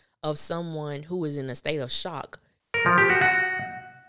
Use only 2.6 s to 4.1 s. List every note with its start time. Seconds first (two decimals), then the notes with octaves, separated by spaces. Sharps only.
2.74 A#4
2.86 F3
2.98 G4
3.10 F#4
3.21 F#4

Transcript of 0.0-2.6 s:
of someone who is in a state of shock